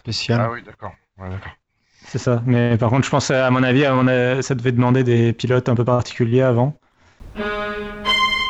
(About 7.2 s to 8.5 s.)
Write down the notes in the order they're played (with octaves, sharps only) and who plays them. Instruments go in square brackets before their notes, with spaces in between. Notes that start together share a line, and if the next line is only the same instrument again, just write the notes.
[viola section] G#3
C6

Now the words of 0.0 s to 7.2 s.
spécial. Ah oui, d'accord. Ouais, d'accord. C'est ça. Mais par contre, je pense, à mon avis, à mon avis, ça devait demander des pilotes un peu particuliers avant.